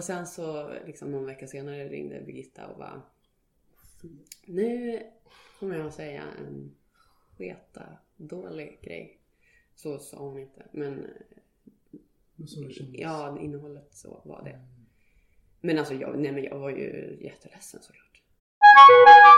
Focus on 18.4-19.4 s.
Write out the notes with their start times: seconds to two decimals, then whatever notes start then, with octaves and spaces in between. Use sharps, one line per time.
18.63 G#5
18.76 C#6
18.89 B4
19.06 G#5
19.25 D6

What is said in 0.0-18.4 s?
sen så liksom någon vecka senare ringde Birgitta och bara Nu kommer jag säga en sketa dålig grej. Så sa hon inte, men Så det ja, innehållet så var det. Men alltså jag, nej men jag var ju jätteledsen såklart.